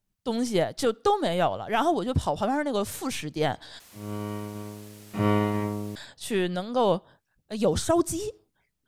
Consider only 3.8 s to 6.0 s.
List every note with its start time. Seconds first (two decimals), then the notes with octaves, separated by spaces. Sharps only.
3.96 G#2
5.16 G#2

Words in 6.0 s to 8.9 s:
去，能够。有烧鸡，